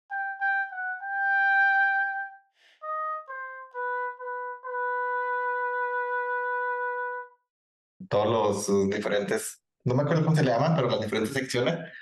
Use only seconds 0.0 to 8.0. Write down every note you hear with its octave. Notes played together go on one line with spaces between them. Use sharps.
G5
G5
F#5
G5
D#5
C5
B4
B4
B4